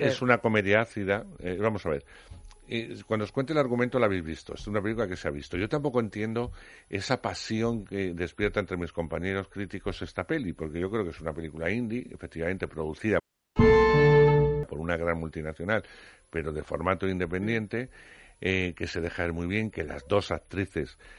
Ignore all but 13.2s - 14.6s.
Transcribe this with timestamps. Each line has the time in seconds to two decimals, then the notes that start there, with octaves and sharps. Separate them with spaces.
13.59 B1 B2 A#3 A4 C6
13.93 D3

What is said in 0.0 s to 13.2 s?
es una comedia ácida. eh, vamos a ver. eh, cuando os cuente el argumento la habéis visto, es una película que se ha visto. Yo tampoco entiendo esa pasión que despierta entre mis compañeros críticos esta peli, porque yo creo que es una película indie, efectivamente producida